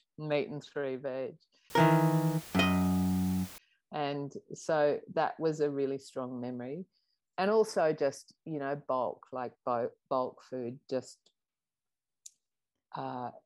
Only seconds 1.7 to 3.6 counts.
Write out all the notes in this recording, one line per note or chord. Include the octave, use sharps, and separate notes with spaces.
D#3 E3 A#4
F#2 D#5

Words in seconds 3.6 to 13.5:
and so that was a really strong memory. And also just you know bulk like bulk food. Just uh,